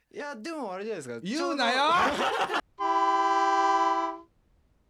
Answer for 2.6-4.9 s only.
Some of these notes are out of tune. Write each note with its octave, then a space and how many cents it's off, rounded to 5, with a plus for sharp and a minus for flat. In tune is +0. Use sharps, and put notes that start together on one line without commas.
E4 +5 G4 +0 B5 +40